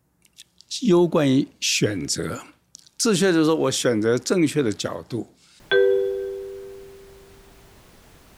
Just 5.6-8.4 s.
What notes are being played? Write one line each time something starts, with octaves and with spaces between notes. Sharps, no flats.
G4 B4